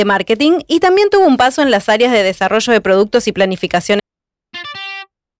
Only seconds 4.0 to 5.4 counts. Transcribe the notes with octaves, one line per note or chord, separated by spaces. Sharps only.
F4
D5
G4